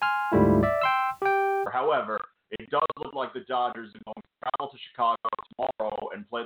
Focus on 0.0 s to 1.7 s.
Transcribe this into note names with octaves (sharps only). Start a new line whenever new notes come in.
G#5 C6 F6
D2 G#2 G3 A3 E4 F4
D5 E5
G5 C6 E6
G4 G5